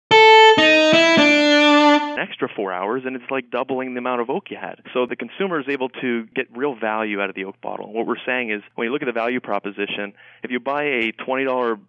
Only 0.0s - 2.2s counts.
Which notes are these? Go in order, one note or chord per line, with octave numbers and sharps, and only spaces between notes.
A4
D#4
E4
D4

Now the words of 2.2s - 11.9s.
extra four hours, and it's like doubling the amount of oak you had. So the consumer is able to get real value out of the oak bottle. And what we're saying is, when you look at the value proposition, if you buy a $20